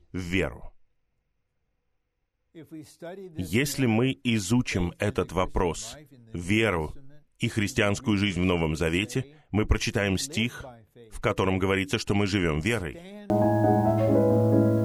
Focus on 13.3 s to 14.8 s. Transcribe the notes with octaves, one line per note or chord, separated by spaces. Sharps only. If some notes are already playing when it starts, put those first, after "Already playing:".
Already playing: A2 G#3 D#4 F#5
A2 G#5
G#3 D#4 F#5
F#5
A2 E5
C#5
G#3 C#4 E4
B4
A2
G#3 C#4 E4